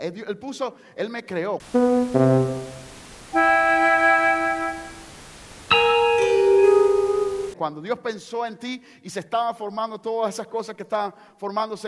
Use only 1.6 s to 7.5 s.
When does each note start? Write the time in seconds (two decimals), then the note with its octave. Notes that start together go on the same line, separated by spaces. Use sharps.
1.74 B3
2.14 C3
3.33 E4 G5
5.71 A#4 G#5 A#5 E6
6.18 G4 B4
6.61 G#4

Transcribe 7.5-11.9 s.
Cuando Dios pensó en ti y se estaban formando todas esas cosas que estaban formándose